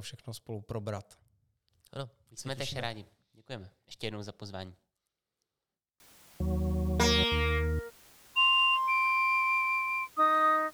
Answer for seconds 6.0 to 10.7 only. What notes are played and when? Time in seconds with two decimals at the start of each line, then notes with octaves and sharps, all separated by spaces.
6.40 D#2 F#3
7.00 A#3
7.32 D#2
8.36 C6 F7
8.88 D7
10.17 D#4 D#6